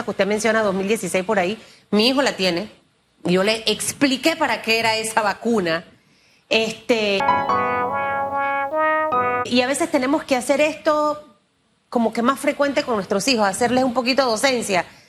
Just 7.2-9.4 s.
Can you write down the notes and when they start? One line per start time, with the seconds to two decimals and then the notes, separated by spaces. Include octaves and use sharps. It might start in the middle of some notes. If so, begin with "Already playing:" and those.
Already playing: C#4 G#5 A5
7.28 B5
7.48 B3 C#6
7.90 C#4
8.30 C#4
8.71 D#4
9.12 B3 D#6